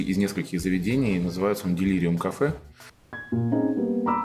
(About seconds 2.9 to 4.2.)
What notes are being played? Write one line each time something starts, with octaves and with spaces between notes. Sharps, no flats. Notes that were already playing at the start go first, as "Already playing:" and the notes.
G#6
A#2
C4 C#4 D#4 G#4
G3 A#3 B3
A#5 B5 D6 E6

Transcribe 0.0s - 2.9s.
из нескольких заведений. Называется он Делириум кафе